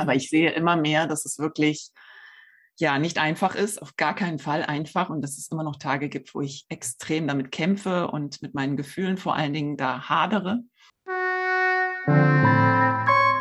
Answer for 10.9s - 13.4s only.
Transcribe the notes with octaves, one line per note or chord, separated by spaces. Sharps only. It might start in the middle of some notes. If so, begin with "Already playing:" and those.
F#4
D3 F3 C4
A2 B5 A6
C#5 C6 C#6 G#6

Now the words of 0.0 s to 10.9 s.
Aber ich sehe immer mehr, dass es wirklich ja nicht einfach ist, auf gar keinen Fall einfach und dass es immer noch Tage gibt, wo ich extrem damit kämpfe und mit meinen Gefühlen vor allen Dingen da hadere.